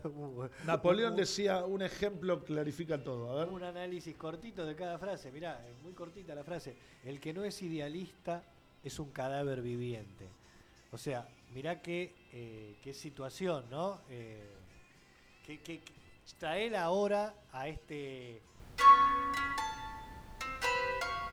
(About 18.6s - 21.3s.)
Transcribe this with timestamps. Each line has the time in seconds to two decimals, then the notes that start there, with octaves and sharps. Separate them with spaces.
18.78 B3 C#4 C#5 C#6
19.34 C#4 B5
19.58 A5
20.41 C4
20.62 G4 B4 C5 B5
21.01 F5 C#6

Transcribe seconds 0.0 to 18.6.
Un, Napoleón un, decía un ejemplo clarifica todo. A ver. Un análisis cortito de cada frase, mirá, es muy cortita la frase. El que no es idealista es un cadáver viviente. O sea, mirá qué, eh, qué situación, ¿no? Eh, que, que, traer ahora a este